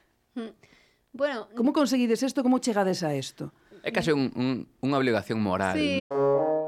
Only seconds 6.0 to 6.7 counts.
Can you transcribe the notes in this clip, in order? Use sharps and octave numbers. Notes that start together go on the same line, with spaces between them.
C#3
D#3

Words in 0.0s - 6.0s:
Hmm. Bueno, como conseguides isto? Como chegades a isto? É case un, un, unha obligación moral, sí.